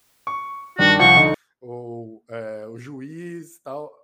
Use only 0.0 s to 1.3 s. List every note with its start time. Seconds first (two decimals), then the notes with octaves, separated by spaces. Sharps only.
0.27 C#6
0.79 G2 D#3 D4 F#4
0.99 C2 F3 F#5 C#6
1.16 D3 D#4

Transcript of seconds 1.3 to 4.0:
ou é, o juiz, tal.